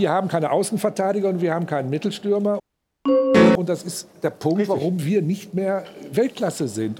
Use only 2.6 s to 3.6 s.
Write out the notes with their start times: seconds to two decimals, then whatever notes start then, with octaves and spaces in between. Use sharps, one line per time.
3.05 C#4 C5
3.34 E3 F#3 A3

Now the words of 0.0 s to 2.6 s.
Wir haben keine Außenverteidiger und wir haben keinen Mittelstürmer.